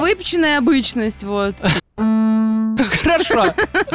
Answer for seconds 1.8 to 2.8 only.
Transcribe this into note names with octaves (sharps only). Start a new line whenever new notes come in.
A3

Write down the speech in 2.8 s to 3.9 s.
Хорошо.